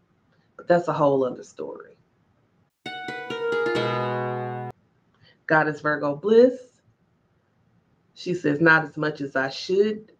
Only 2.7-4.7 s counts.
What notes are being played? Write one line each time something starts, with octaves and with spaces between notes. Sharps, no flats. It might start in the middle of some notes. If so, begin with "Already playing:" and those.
F#5
B4
A#4
G#4
F4
B2 G#3 B3 F#4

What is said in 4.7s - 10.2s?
Goddess Virgo Bliss, she says, not as much as I should.